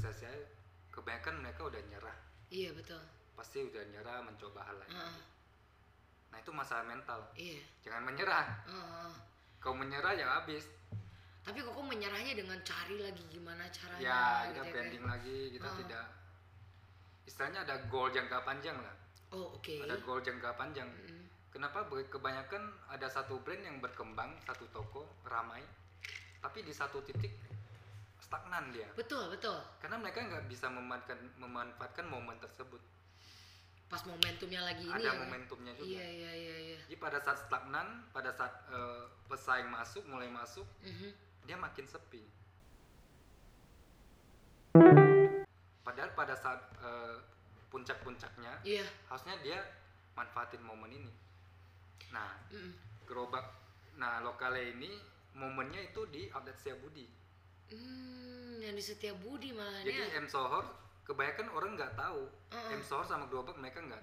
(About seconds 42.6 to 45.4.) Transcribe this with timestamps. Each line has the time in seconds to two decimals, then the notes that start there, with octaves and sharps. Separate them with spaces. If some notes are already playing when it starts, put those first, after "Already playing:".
44.75 E3
44.81 E4
44.86 F#4
44.91 D3
44.97 G4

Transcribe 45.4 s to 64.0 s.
padahal pada saat eh, puncak-puncaknya Iya. harusnya dia manfaatin momen ini nah Mm. gerobak nah lokale ini momennya itu di outlet Setiabudi Hmm, yang di Setiabudi malahan jadi ya. M Sohor kebanyakan orang nggak tahu. Heeh. M Sohor sama gerobak mereka nggak